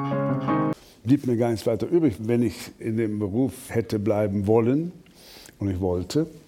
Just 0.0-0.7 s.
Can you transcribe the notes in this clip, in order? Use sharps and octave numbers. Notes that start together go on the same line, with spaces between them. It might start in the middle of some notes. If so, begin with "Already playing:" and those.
Already playing: C#3 C#6
G#3 C#4
C3
D#3 G#3 C4 D#4 C#6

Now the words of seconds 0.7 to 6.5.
blieb mir gar nichts weiter übrig, wenn ich in dem Beruf hätte bleiben wollen und ich wollte,